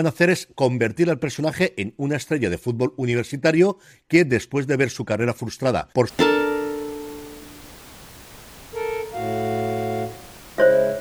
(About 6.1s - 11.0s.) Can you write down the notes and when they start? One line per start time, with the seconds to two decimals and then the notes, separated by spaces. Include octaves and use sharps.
6.19 D4 A4 A#4 A5
8.74 A4 A#4
9.14 A2 F#4 F5
10.58 C#3 G#3 E4 C5 C#5 E5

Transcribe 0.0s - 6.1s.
a hacer es convertir al personaje en una estrella de fútbol universitario que después de ver su carrera frustrada por